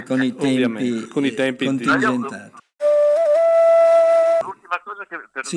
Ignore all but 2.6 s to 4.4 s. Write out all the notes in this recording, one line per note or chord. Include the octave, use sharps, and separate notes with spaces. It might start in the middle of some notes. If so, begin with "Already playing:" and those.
D5
E5
D5
E5